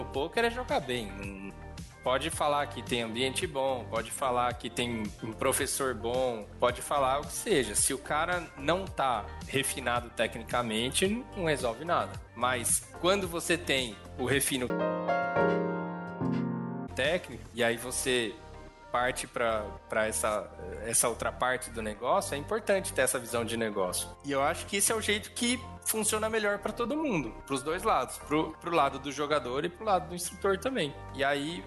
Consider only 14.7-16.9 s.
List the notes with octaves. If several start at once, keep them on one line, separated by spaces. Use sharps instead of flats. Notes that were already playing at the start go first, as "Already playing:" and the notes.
Already playing: F3 G#3 D#4 A#4 C#5
C5 D#5
C#5 F5
F3 G#3 D#4 G4 A#4 C#5
C3 F3 A#3